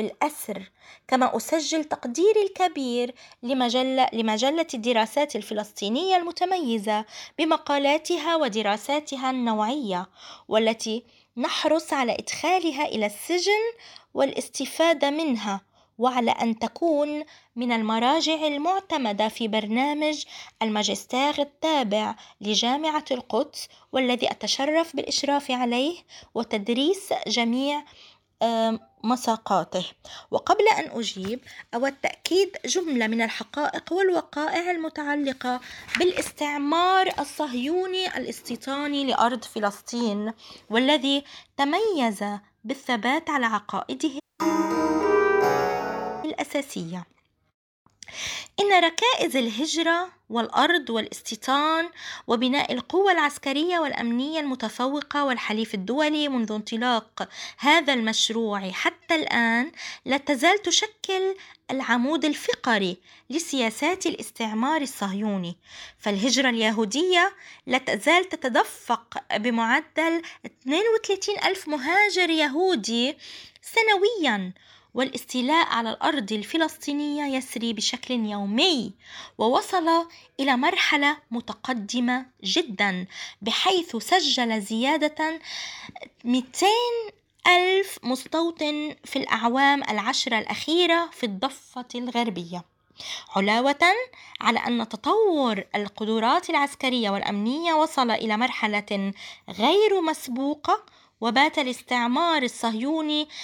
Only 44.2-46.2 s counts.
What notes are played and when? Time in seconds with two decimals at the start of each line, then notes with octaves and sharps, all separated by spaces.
44.40 G3 G#3 D#4 E4 B5 D#6
44.71 D#2 D#3
45.01 G4 G#4 B5
45.41 C#2 F#3 C#4 B4 F#5
45.80 A3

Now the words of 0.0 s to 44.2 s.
الأسر، كما أسجل تقديري الكبير لمجلة لمجلة الدراسات الفلسطينية المتميزة بمقالاتها ودراساتها النوعية، والتي نحرص على إدخالها إلى السجن والاستفادة منها. وعلى أن تكون من المراجع المعتمدة في برنامج الماجستير التابع لجامعة القدس والذي أتشرف بالإشراف عليه وتدريس جميع مساقاته. وقبل أن أجيب أود تأكيد جملة من الحقائق والوقائع المتعلقة بالاستعمار الصهيوني الاستيطاني لأرض فلسطين والذي تميز بالثبات على عقائده